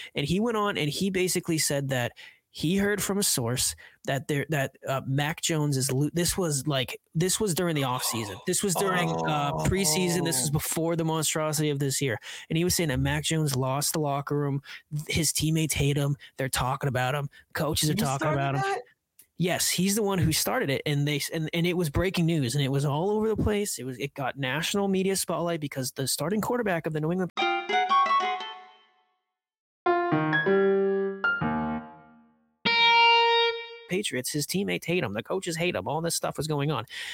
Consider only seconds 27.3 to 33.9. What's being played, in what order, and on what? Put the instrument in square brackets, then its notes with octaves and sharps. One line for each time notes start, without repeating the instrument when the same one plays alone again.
[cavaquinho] F4 C#5 G5 D#6
G#4 A#4 F#5
G5 C#6
E5 C#6
F#4 G#4 C6
A4
[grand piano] F4
D#3
G#6
G3
F6
D#2
[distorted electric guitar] A#4